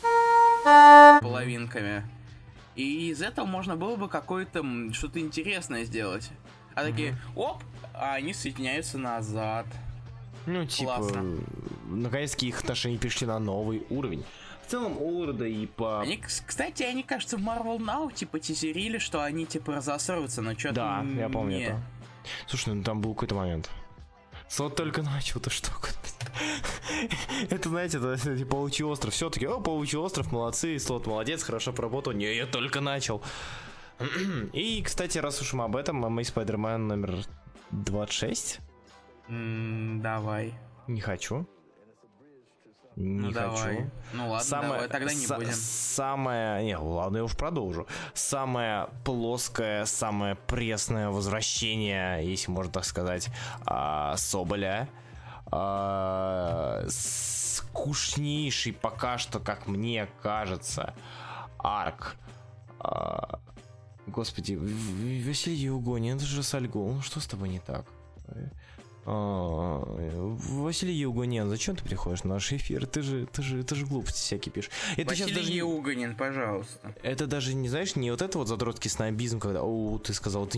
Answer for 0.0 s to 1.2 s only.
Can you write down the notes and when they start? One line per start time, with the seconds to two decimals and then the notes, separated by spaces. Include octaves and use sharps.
0.04 A#4
0.66 D4 D5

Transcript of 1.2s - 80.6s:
половинками, и из этого можно было бы какое-то что-то интересное сделать. А mm-hmm. такие, оп, а они соединяются назад. Ну, типа, Классно. наконец-таки их отношения перешли на новый уровень. В целом, Олларда и по... Они, кстати, они, кажется, в Marvel Now, типа, тизерили, что они, типа, разосрутся, но что-то Да, не... я помню это. Слушай, ну там был какой-то момент. Слот только начал эту штуку. это, знаете, это, это типа паучий остров. Все-таки, о, паучий остров, молодцы, слот молодец, хорошо поработал. Не, я только начал. И, кстати, раз уж мы об этом, мы Spider-Man номер 26. Давай. Не хочу. Не ну, хочу. Давай. Ну ладно, самое, давай, тогда не будем. Самое... Не, ладно, я уж продолжу. Самое плоское, самое пресное возвращение, если можно так сказать, а, Соболя. А, скучнейший пока что, как мне кажется, арк. А, господи, Василий Евгоний, это же Сальгол. Ну что с тобой не так? А, Василий Евгонин, зачем ты приходишь на наш эфир? Ты же, ты же, ты же глупости всякие пишешь. Это Василий даже... Евгонин, пожалуйста. Это даже, не знаешь, не вот это вот задротский снобизм, когда, о, ты сказал, ты